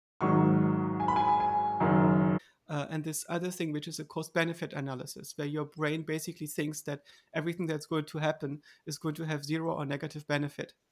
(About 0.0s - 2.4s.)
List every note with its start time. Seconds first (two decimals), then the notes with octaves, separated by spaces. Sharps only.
0.21 G#1 G#2 D#3 F#3 C#6
1.00 G#5
1.08 B5
1.16 G#5
1.40 G#5
1.80 F#1 F#2 D#3 F#3